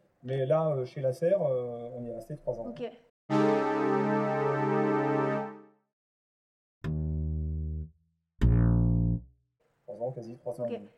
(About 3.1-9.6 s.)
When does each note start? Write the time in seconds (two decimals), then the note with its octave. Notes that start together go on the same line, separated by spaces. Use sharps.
3.29 C#3 G#3 D#4 G4 A4
6.84 D#2
8.41 A#1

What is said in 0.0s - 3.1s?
Mais là, euh, chez la serre, on y est resté 3 ans. Ok.